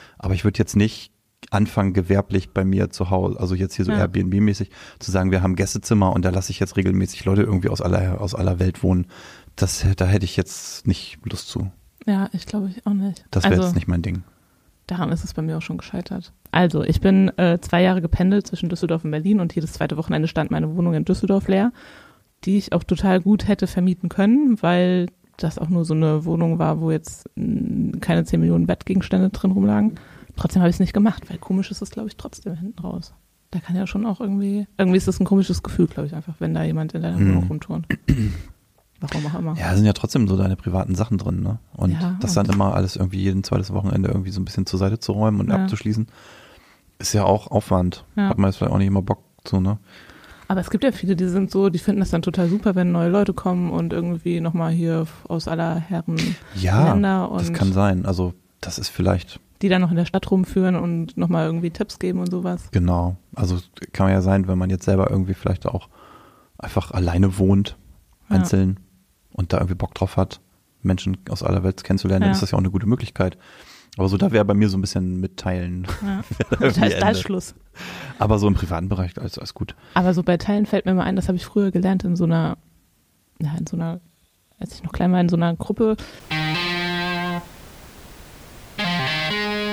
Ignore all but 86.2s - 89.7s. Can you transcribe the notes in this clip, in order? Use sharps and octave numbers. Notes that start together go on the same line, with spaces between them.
D#3
F3
G#3
F3
C3
D#3
G#3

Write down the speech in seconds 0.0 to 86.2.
Aber ich würde jetzt nicht anfangen, gewerblich bei mir zu Hause, also jetzt hier so Ja. Airbnb-mäßig, zu sagen, wir haben Gästezimmer und da lasse ich jetzt regelmäßig Leute irgendwie aus aller, aus aller Welt wohnen. Das, da hätte ich jetzt nicht Lust zu. Ja, ich glaube ich auch nicht. Das wäre also, jetzt nicht mein Ding. Daran ist es bei mir auch schon gescheitert. Also, ich bin äh, zwei Jahre gependelt zwischen Düsseldorf und Berlin und jedes zweite Wochenende stand meine Wohnung in Düsseldorf leer, die ich auch total gut hätte vermieten können, weil das auch nur so eine Wohnung war, wo jetzt mh, keine 10 Millionen Bettgegenstände drin rumlagen. Trotzdem habe ich es nicht gemacht, weil komisch ist es, glaube ich, trotzdem hinten raus. Da kann ja schon auch irgendwie, irgendwie ist das ein komisches Gefühl, glaube ich, einfach, wenn da jemand in deiner Hm. Wohnung rumturnt. Warum auch immer. Ja, da sind ja trotzdem so deine privaten Sachen drin, ne? Und Ja, das dann und- immer alles irgendwie jeden zweites Wochenende irgendwie so ein bisschen zur Seite zu räumen und Ja. abzuschließen, ist ja auch Aufwand. Ja. Hat man jetzt vielleicht auch nicht immer Bock zu, ne? Aber es gibt ja viele, die sind so, die finden das dann total super, wenn neue Leute kommen und irgendwie nochmal hier aus aller Herren Ja, Länder und das kann sein. Also das ist vielleicht, die dann noch in der Stadt rumführen und nochmal irgendwie Tipps geben und sowas. genau. Also kann man ja sein, wenn man jetzt selber irgendwie vielleicht auch einfach alleine wohnt, Ja. einzeln und da irgendwie Bock drauf hat, Menschen aus aller Welt kennenzulernen, dann Ja. ist das ja auch eine gute Möglichkeit. Aber so, da wäre bei mir so ein bisschen mitteilen. Ja. da ist da ist Schluss. Aber so im privaten Bereich, alles, alles gut. Aber so bei Teilen fällt mir mal ein, das habe ich früher gelernt in so einer, ja, in so einer, als ich noch klein war, in so einer Gruppe,